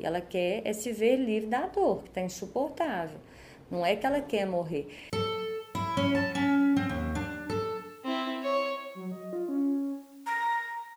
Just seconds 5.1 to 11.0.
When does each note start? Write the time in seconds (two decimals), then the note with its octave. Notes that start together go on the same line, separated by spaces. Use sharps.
5.13 A4
5.75 E4
5.97 C#4
6.15 A5
6.35 C#4
6.76 C4
6.89 D#2
7.15 D4
7.50 A4
8.04 C4 E4
8.43 C#5
8.95 F#3
9.12 D#5
9.33 F4
9.49 C#4
10.26 A#5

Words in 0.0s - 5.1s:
Ela quer é se ver livre da dor, que está insuportável. Não é que ela quer morrer.